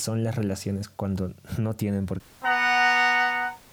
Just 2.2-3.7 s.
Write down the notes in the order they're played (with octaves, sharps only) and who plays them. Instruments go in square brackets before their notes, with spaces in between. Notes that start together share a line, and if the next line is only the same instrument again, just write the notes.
[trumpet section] B3 F#5 A#5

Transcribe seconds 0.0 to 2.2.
son las relaciones cuando no tienen por